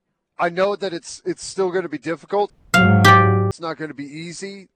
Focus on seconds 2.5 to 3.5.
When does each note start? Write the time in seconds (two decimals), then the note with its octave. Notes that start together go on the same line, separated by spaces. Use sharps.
2.74 G#2 F#3 F5
3.04 G4 D5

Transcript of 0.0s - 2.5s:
I know that it's it's still going to be difficult.